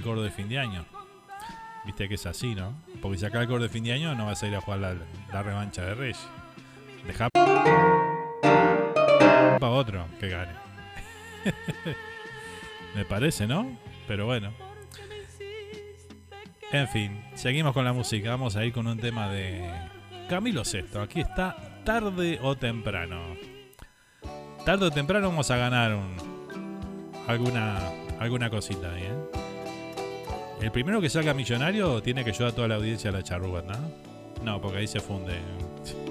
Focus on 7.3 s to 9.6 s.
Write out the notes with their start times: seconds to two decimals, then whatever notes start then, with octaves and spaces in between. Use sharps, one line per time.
7.35 F4
7.46 G4
7.56 G#4
7.65 F2 D#3 A#4
8.43 F2 D#3 G3 A#3 D4
8.96 D#5
9.08 D5
9.20 C3 G3 C4 D#4 G#4 C5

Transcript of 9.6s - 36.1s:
para otro que gane. Me parece, ¿no? Pero bueno. En fin, seguimos con la música. Vamos a ir con un tema de Camilo Sesto. Aquí está tarde o temprano. Tarde o temprano vamos a ganar un, alguna, alguna cosita ahí, ¿eh? El primero que salga millonario tiene que ayudar a toda la audiencia a la charruga, ¿no? No, porque ahí se funde.